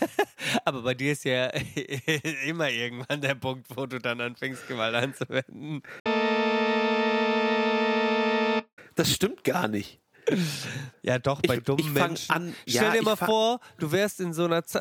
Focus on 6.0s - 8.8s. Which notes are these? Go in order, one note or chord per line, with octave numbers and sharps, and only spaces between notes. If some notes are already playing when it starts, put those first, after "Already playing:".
A3 A#3 A4 D#5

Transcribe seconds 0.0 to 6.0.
Aber bei dir ist ja immer irgendwann der Punkt, wo du dann anfängst, Gewalt anzuwenden.